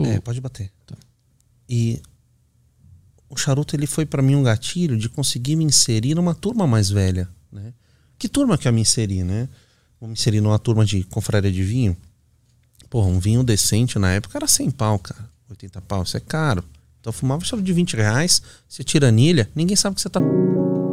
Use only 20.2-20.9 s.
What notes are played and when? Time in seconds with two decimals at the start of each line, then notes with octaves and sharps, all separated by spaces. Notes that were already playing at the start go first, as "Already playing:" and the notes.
Already playing: C3 D#3 C#4
20.30 F#3
20.56 C#4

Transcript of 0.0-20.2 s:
É, pode bater. Tá. E o charuto ele foi pra mim um gatilho de conseguir me inserir numa turma mais velha, né? Que turma que eu me inseri, né? Vou me inserir numa turma de confraria de vinho. Porra, um vinho decente na época era 100 pau, cara. 80 pau, isso é caro. Então eu fumava charuto de 20 reais, você tira anilha, ninguém sabe que você tá